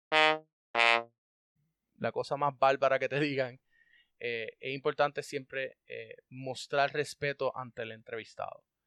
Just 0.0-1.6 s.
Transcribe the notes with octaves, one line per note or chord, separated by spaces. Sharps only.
D#3
A#2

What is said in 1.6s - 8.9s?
la cosa más bárbara que te digan, es importante siempre mostrar respeto ante el entrevistado,